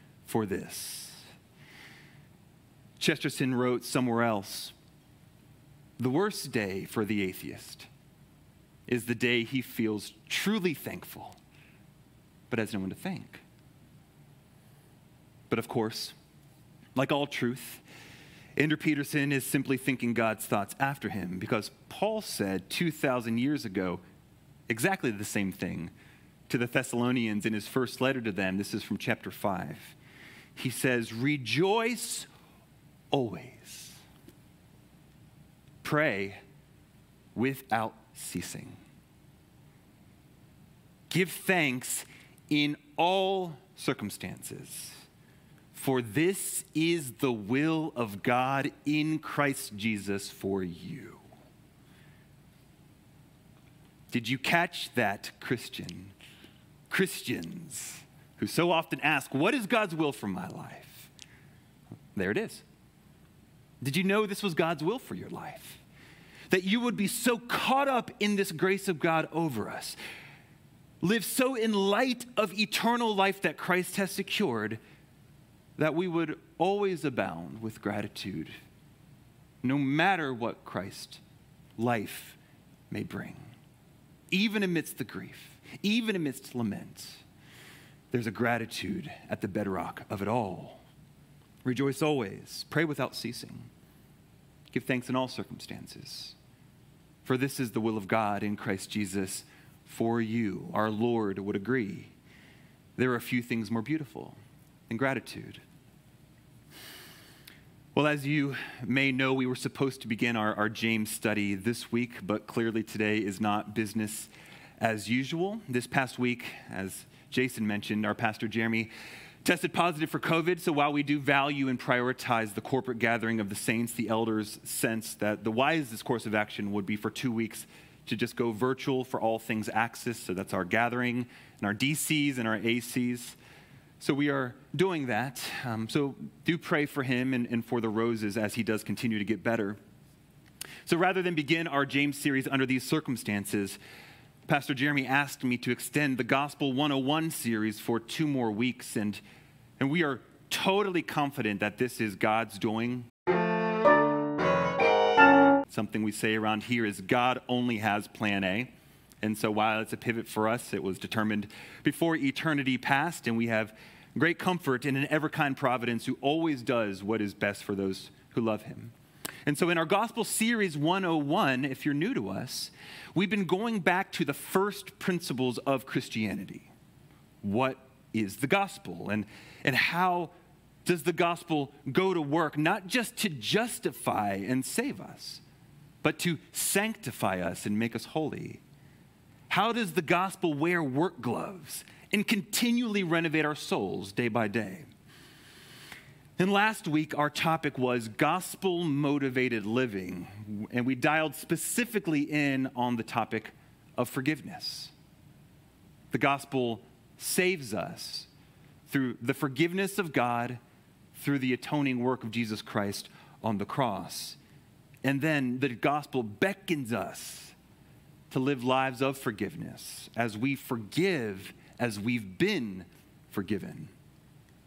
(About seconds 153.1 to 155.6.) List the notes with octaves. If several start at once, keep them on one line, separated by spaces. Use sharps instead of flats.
F3 A3
D3 D5 A#5
F1 D#3 B4 C#5
G#2 A#4 F#5 G5 D7
G1 C#4 A5 F6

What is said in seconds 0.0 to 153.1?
for this? Chesterton wrote somewhere else The worst day for the atheist is the day he feels truly thankful, but has no one to thank. But of course, like all truth, Andrew Peterson is simply thinking God's thoughts after him because Paul said 2,000 years ago exactly the same thing to the Thessalonians in his first letter to them. This is from chapter 5. He says, Rejoice always, pray without ceasing, give thanks in all circumstances for this is the will of God in Christ Jesus for you. Did you catch that, Christian? Christians who so often ask, What is God's will for my life? There it is. Did you know this was God's will for your life? That you would be so caught up in this grace of God over us, live so in light of eternal life that Christ has secured that we would always abound with gratitude, no matter what Christ life may bring. Even amidst the grief, even amidst lament, there's a gratitude at the bedrock of it all. Rejoice always, pray without ceasing, give thanks in all circumstances. For this is the will of God in Christ Jesus for you. Our Lord would agree. There are few things more beautiful and gratitude. Well, as you may know, we were supposed to begin our, our James study this week, but clearly today is not business as usual. This past week, as Jason mentioned, our pastor Jeremy tested positive for COVID. So while we do value and prioritize the corporate gathering of the saints, the elders sense that the wisest course of action would be for two weeks to just go virtual for all things Axis. So that's our gathering and our DCs and our ACs. So we are doing that. Um, so do pray for him and, and for the roses as he does continue to get better. So rather than begin our James series under these circumstances, Pastor Jeremy asked me to extend the Gospel 101 series for two more weeks. And, and we are totally confident that this is God's doing.